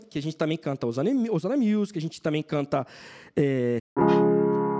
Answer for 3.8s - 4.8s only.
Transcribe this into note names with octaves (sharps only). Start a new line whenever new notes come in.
C#3 F3 G#3